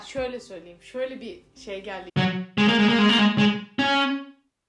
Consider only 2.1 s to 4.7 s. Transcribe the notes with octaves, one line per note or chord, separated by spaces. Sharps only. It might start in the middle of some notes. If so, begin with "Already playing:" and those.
F#3
G#3
A#3
G#3
A#3
G#3
A#3
G#3
G#3
C#4